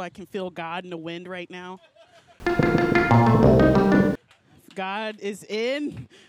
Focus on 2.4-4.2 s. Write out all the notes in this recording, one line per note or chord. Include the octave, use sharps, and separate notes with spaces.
F4
F4
F4
F4
A#2
A3
C2
D#4
G3
D4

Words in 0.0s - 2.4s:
I can feel God in the wind right now.